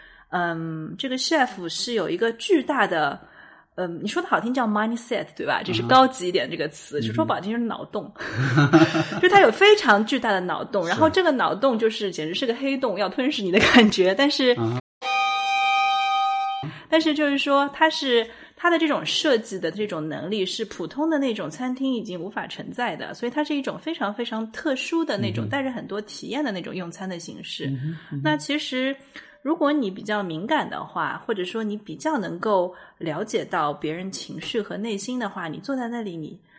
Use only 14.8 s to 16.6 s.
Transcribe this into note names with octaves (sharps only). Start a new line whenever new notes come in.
G5 D#6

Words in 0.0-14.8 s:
嗯，这个 chef 是有一个巨大的。嗯，你说的好听叫 mindset 对吧？就是高级一点这个词，就说不好听就是脑洞，就他有非常巨大的脑洞，然后这个脑洞就是简直是个黑洞，要吞噬你的感觉。但是，